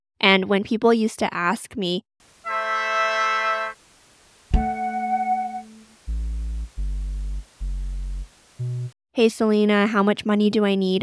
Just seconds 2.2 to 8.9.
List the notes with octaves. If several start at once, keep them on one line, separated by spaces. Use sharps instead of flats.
A3 C5 E5
A3 F#5
A1
G1
F#1
B2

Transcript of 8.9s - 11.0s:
Hey, Selina, how much money do I need?